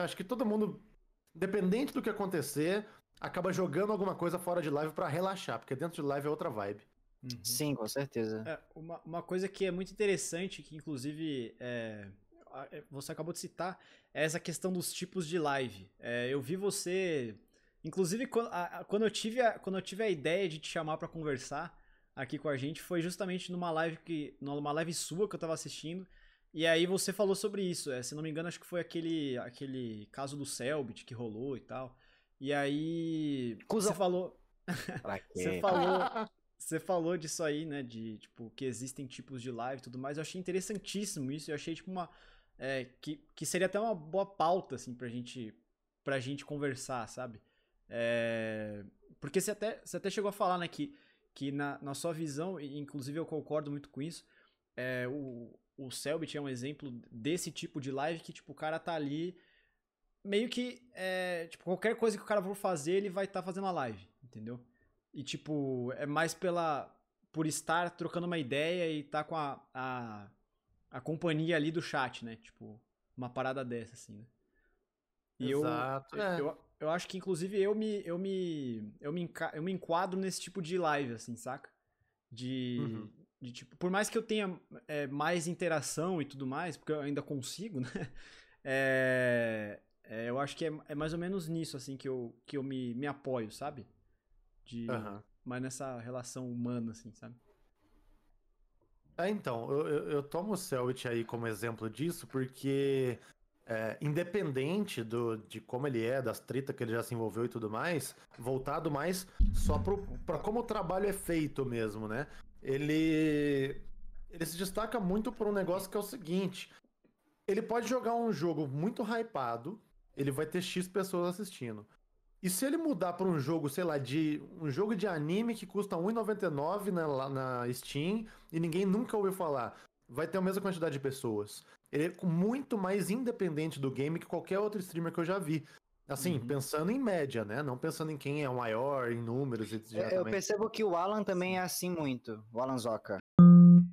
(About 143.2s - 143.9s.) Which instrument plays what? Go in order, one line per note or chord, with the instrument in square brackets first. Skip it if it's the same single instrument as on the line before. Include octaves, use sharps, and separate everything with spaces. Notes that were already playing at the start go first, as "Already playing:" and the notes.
[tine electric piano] F3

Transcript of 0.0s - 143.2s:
Acho que todo mundo, dependente do que acontecer, acaba jogando alguma coisa fora de live para relaxar, porque dentro de live é outra vibe. Uhum. Sim, com certeza. É, uma, uma coisa que é muito interessante, que inclusive é, é, você acabou de citar, é essa questão dos tipos de live. É, eu vi você. Inclusive, quando, a, quando, eu tive a, quando eu tive a ideia de te chamar para conversar aqui com a gente, foi justamente numa live que. numa live sua que eu tava assistindo. E aí você falou sobre isso. É, se não me engano, acho que foi aquele, aquele caso do Selbit que rolou e tal. E aí. Cusão. Você falou. você falou. Você falou disso aí, né? De, tipo, que existem tipos de live e tudo mais. Eu achei interessantíssimo isso. Eu achei, tipo, uma. É, que, que seria até uma boa pauta, assim, pra gente, pra gente conversar, sabe? É, porque você até, você até chegou a falar, né, que, que na, na sua visão, e inclusive eu concordo muito com isso, é, o, o Selbit é um exemplo desse tipo de live que, tipo, o cara tá ali. Meio que, é, tipo, qualquer coisa que o cara for fazer, ele vai estar tá fazendo a live, entendeu? E, tipo, é mais pela. Por estar trocando uma ideia e tá com a, a, a companhia ali do chat, né? Tipo, uma parada dessa, assim, né? E Exato. Eu, é. eu, eu acho que, inclusive, eu me, eu, me, eu, me eu me enquadro nesse tipo de live, assim, saca? De, Uhum. de tipo, por mais que eu tenha é, mais interação e tudo mais, porque eu ainda consigo, né? É, é, eu acho que é, é mais ou menos nisso, assim, que eu, que eu me, me apoio, sabe? De, Aham. Mas nessa relação humana, assim, sabe? É, então, eu, eu, eu tomo o Selbit aí como exemplo disso, porque é, independente do, de como ele é, das tretas que ele já se envolveu e tudo mais, voltado mais só pro, pra como o trabalho é feito mesmo, né? Ele, ele se destaca muito por um negócio que é o seguinte: ele pode jogar um jogo muito hypado, ele vai ter X pessoas assistindo. E se ele mudar para um jogo, sei lá, de um jogo de anime que custa R$1,99 na, na Steam e ninguém nunca ouviu falar, vai ter a mesma quantidade de pessoas. Ele é muito mais independente do game que qualquer outro streamer que eu já vi. Assim, Uhum. pensando em média, né? Não pensando em quem é o maior, em números e Eu, eu diretamente. percebo que o Alan também é assim muito, o Alan Zoka.